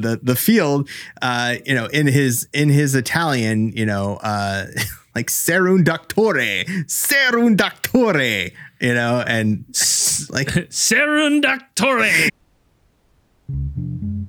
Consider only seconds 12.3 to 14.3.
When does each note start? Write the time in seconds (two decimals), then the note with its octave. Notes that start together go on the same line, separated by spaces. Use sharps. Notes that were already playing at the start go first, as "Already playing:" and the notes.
13.49 C#2 C#3
13.75 E2 C3 F3 D4
14.02 F#2 G#3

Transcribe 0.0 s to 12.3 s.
the the field uh you know in his in his italian you know uh like serun doctore serun doctore you know and like Serendactore.